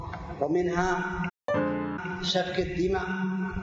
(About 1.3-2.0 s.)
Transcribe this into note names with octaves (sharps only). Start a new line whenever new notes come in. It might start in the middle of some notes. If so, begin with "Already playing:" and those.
D5
F2 D3 G#3 C5